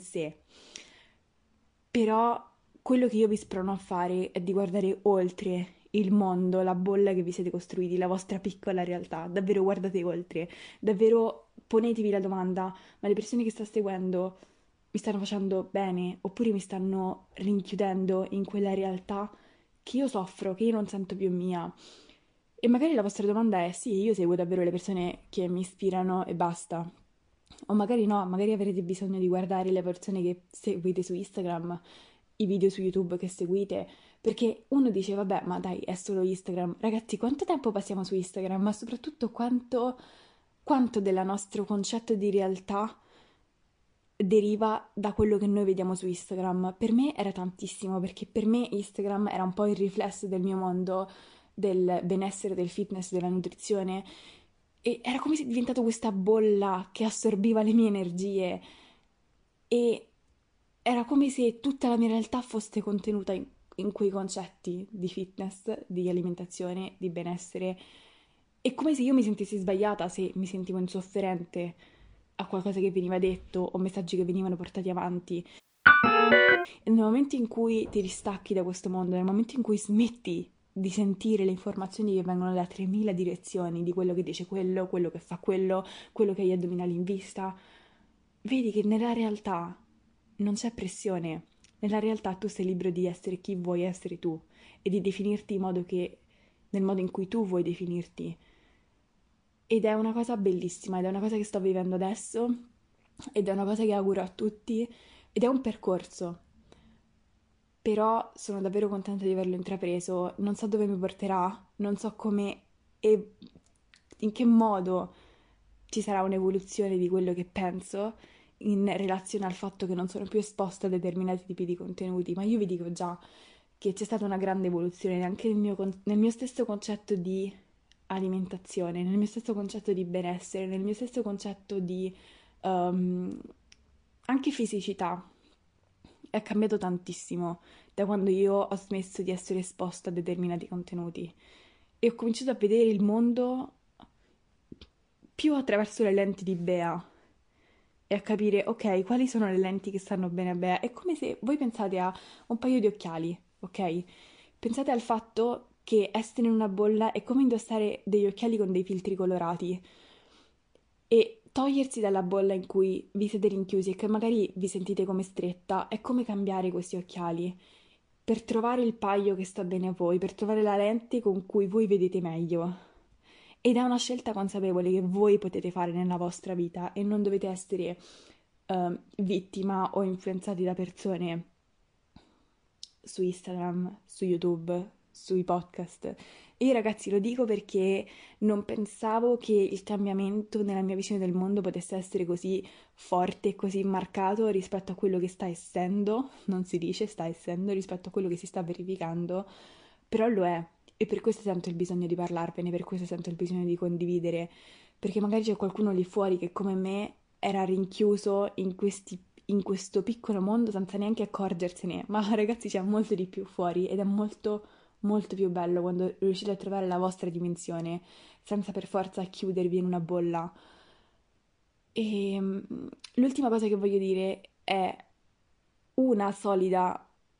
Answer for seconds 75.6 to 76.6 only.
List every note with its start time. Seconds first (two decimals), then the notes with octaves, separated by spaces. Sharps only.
75.87 D6 F#6
76.04 A#3 G#4 A4 E6
76.32 F#4 B4 D5
76.49 F4 G6